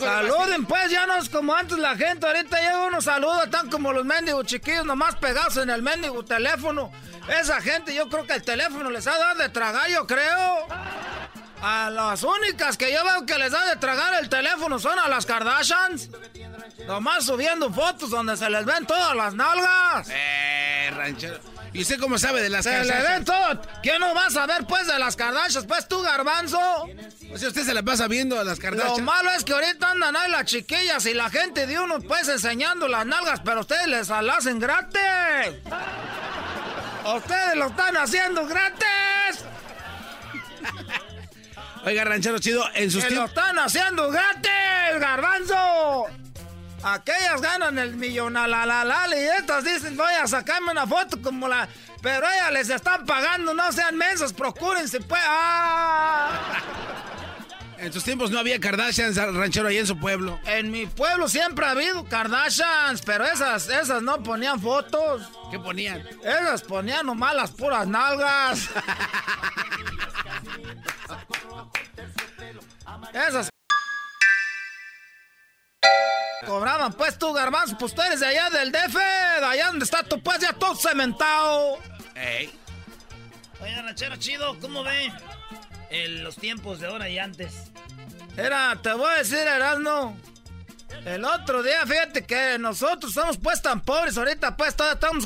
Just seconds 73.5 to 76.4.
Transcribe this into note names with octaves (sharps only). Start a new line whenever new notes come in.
D6 G#6
G6 A6 B6 D7 E7
C#5 E5 G5 F6 B6 D#7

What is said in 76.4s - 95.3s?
cobraban, pues tú, garbanzo, pues tú eres de allá del DF, de allá donde está tu pues ya todo cementado. Ey. Oye, ranchero chido, ¿cómo ve el- los tiempos de ahora y antes? Era, te voy a decir, Erasmo. El otro día, fíjate que nosotros somos pues tan pobres ahorita, pues todavía estamos